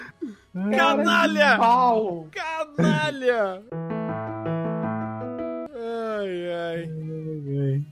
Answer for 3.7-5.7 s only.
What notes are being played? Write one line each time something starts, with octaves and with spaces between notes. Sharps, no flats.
E3
A3
A2
E4
E3
A3
A2
E4
B3
E4